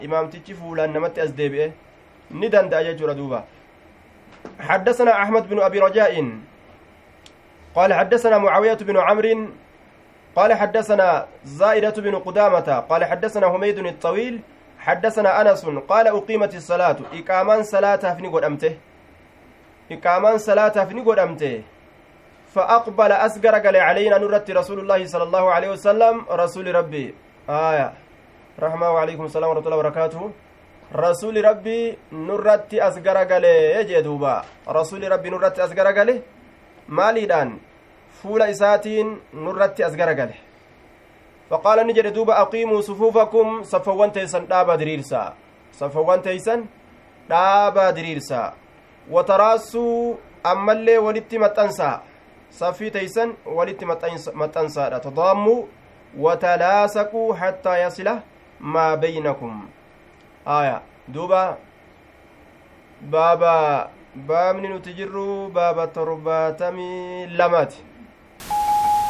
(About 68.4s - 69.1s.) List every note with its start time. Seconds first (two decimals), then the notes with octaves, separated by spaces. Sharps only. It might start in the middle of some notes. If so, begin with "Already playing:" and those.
68.50 G#5
68.68 G#5
68.84 G#5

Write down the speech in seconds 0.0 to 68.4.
Imaamtichi fuulaan namatti as deebi'e ni danda'a jechuudha duuba. حدثنا أحمد بن أبي رجاء. قال حدثنا معاوية بن عمرو. قال حدثنا زائدة بن قدامة. قال حدثنا حميد الطويل. حدثنا أنس. قال أقيمت الصلاة. إقامان صلاة في نقول أمته. إقامان صلاة في نقول أمته. فأقبل أسقر قال علينا نرت رسول الله صلى الله عليه وسلم رسول ربي آية رحمة وعليكم السلام ورحمة الله وبركاته رسول ربي نرت أسقر قال يجدوبا رسول ربي نرت أسقر قال مالي دان fuula isaatiin nurratti as garagale faqaala ni jedhe duuba aqiimuu sufuufakum saffawwan teeysan dhaabaa diriirsaa saffawwan teeysan dhaabaa diriirsaa wataraassuu ammallee walitti teeysan walitti maxxansaadha tadaammuu watalaasaquu hattaa yasila maa baynakum aya duuba baaba baabni nuti jirru baaba torbaatamii lamaati